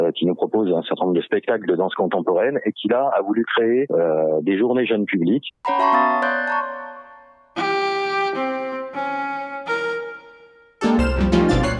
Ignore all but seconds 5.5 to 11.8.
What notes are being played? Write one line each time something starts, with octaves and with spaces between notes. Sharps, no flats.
C#4 C#5 F#5 A#5 B5
F#4 E5 A5 A#5 C6 C#6
B3 F5 D#6 A6
C#5 D5 C6 F#6 G6 A6
A5 A#5 C#6
G4
C4
C#4
A#4
G#3 A#3 D4 G4 A4
C2 C5 F6 E7
C2 F2 G3
F3 G3 A3 C#4 D#4 F4
G1 B2 C4 D4 F5 A6
C2 A#2 C#5 F#6 C7